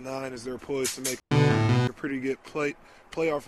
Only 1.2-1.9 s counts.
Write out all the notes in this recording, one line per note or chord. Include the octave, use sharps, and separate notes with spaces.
B2 D3
A2
B2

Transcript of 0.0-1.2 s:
9 as they're poised to make